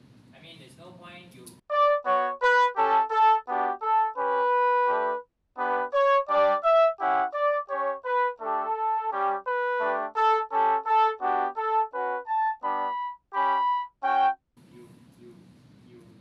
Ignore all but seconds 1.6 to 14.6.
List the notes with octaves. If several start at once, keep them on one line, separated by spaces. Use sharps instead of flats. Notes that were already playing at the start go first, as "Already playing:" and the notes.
D5
B3 F#4 C#5
B4
C#4 G4 A4
A4
B3 D4 F#4 G4
A4
C#4 G4 B4
A3 D4 G4
B3 D4 G4 B4
C#5
G3 D4 G4 D5
E5
C#4 E4 G4 F#5
D5
C#4 G4 C#5
B4
A3 D4 G4 A4
G3 C#4 G4
B4
A3 D4 G4
A4
C#4 G4 A4
A4
B3 D4 F#4 G4
A4
C#4 F#4 B4
A5
G3 B3 D4 B5
C#4 G4 B5
C#4 F#4 G5